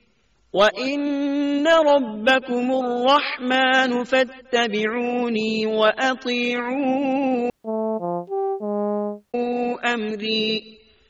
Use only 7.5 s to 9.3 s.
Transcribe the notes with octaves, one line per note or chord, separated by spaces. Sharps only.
A3
F3
G4
G#3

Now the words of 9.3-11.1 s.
أَمْرِي